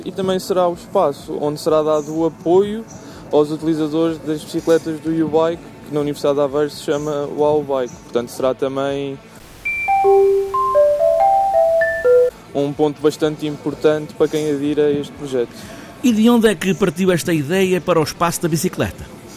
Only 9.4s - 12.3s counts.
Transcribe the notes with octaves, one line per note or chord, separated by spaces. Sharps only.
D7
G5
G4
C6
D5
E5
G5
E5
A6
B4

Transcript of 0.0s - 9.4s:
e também será o espaço onde será dado o apoio aos utilizadores das bicicletas do U-Bike, que na Universidade de Aveiro se chama o Bike. Portanto, será também